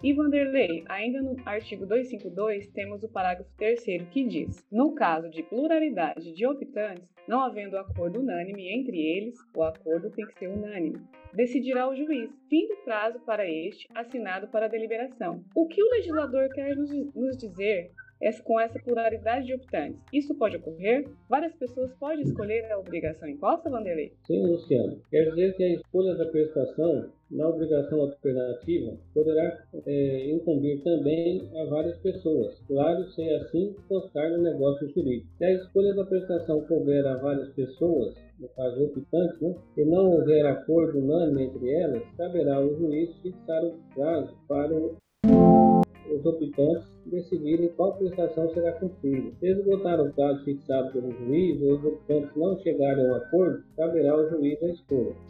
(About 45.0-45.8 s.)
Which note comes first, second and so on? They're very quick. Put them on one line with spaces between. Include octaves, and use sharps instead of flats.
A3 C4 F3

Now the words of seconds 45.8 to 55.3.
os optantes decidirem qual prestação será cumprida. Se esgotar o prazo fixado pelo juiz ou os optantes não chegarem a um acordo, caberá ao juiz a escolha.